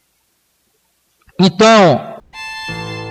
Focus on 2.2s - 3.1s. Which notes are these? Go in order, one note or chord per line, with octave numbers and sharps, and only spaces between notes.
A5 C6
A1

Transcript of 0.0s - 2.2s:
Então,